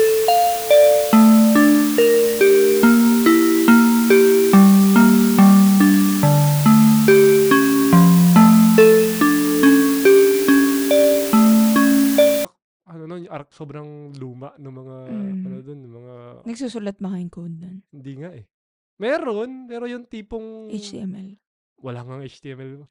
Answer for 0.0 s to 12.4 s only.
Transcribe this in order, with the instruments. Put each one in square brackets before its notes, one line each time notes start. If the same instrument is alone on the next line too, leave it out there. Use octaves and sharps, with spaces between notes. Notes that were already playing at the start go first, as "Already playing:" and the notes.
Already playing: [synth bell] A4
F5
D5
A3
D4
A#4
G4
A#3
E4
A#3
G4
G3
A#3
G3
D4
D3
A3
G4
C#4
F3
A3
A4
D4
C#4
G4
C#4
D5
A3
C#4
D5